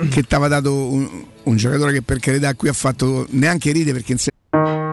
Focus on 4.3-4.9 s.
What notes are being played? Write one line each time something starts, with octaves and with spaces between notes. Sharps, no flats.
D#3